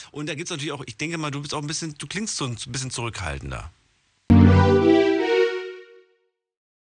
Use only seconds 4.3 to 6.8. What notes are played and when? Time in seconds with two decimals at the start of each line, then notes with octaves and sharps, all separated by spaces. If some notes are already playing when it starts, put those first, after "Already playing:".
Already playing: F#2 D3 A#3
4.42 G4 B4
4.79 E4 G4
5.15 F#4 A#4